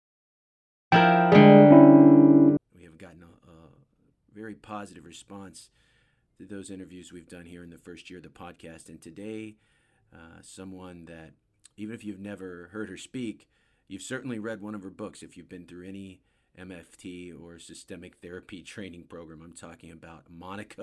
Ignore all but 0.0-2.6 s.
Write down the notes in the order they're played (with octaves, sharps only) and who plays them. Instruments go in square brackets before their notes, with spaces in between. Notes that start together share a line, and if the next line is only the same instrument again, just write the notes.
[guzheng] F3 E4 A#4 [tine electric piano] G5
[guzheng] D3 G3 [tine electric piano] G#3 G#4
[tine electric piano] C#4 E4